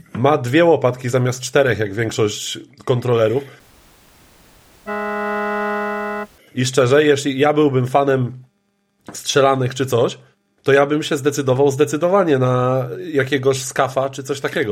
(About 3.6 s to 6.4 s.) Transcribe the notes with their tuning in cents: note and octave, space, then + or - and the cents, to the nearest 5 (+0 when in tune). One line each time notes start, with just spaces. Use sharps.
G#3 +0 E5 +0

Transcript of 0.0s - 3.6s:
ma dwie łopatki zamiast czterech, jak większość kontrolerów.